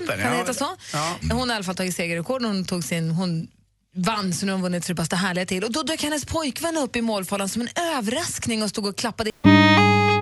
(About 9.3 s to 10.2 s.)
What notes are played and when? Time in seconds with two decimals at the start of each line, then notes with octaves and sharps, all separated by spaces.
9.45 G#2 G3 D4 D#4
9.77 G#4